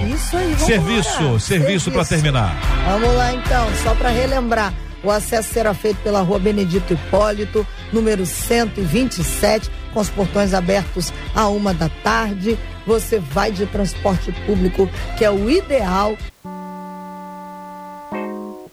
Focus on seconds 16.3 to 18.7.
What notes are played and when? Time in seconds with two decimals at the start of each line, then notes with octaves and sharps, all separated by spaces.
16.44 F#3 D4
18.12 G#3 D#4 F#4 C5